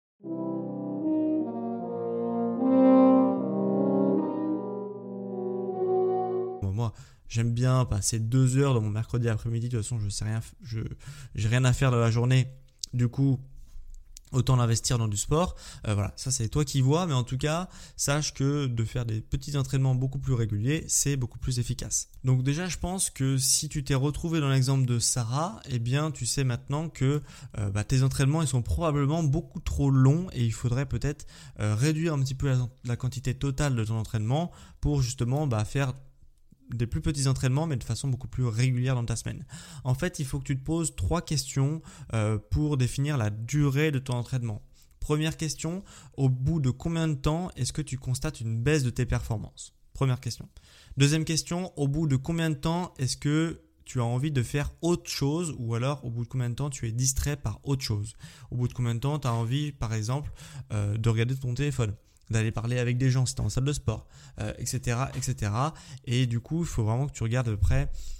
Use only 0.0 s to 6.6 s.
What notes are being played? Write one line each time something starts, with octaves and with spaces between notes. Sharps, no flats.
C3 E3 G3 E4
D4
A#2 F#3 D#4
A#3
A#2 F3 A#3
A#2 G3 C4
C3 D#3 G3
C#4
B2 G3 D#4
G#4
B2 G3
F#4
A#2 F3 F#4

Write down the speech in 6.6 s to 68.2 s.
bah moi j'aime bien passer deux heures dans mon mercredi après-midi. De toute façon, je sais rien, je j'ai rien à faire de la journée. Du coup, autant l'investir dans du sport. Euh, voilà, ça c'est toi qui vois, mais en tout cas, sache que de faire des petits entraînements beaucoup plus réguliers, c'est beaucoup plus efficace. Donc déjà, je pense que si tu t'es retrouvé dans l'exemple de Sarah, eh bien, tu sais maintenant que euh, bah, tes entraînements ils sont probablement beaucoup trop longs et il faudrait peut-être euh, réduire un petit peu la, quantité totale de ton entraînement pour justement bah, faire des plus petits entraînements, mais de façon beaucoup plus régulière dans ta semaine. En fait, il faut que tu te poses trois questions euh, pour définir la durée de ton entraînement. Première question, au bout de combien de temps est-ce que tu constates une baisse de tes performances? Première question. Deuxième question, au bout de combien de temps est-ce que tu as envie de faire autre chose ou alors au bout de combien de temps tu es distrait par autre chose? Au bout de combien de temps tu as envie, par exemple, euh, de regarder ton téléphone? D'aller parler avec des gens si tu en salle de sport, etc., euh, etc. Et du coup, il faut vraiment que tu regardes peu près,